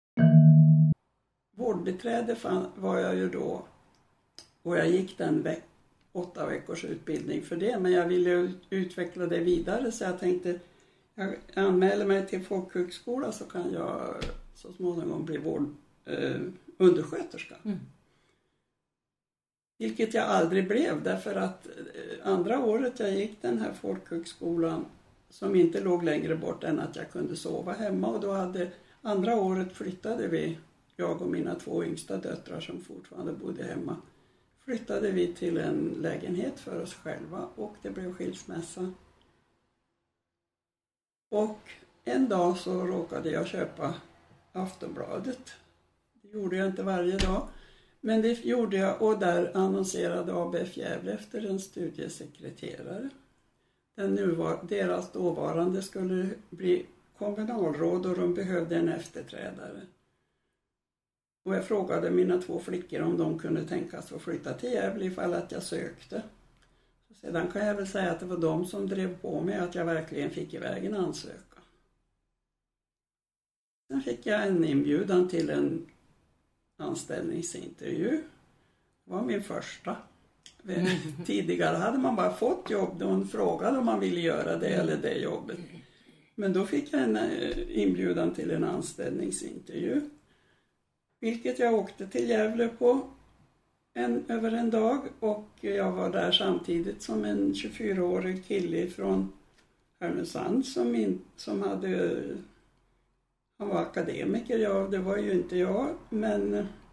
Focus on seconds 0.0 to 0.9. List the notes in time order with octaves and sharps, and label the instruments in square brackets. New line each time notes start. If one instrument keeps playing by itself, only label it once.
[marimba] D#3 E3 A#3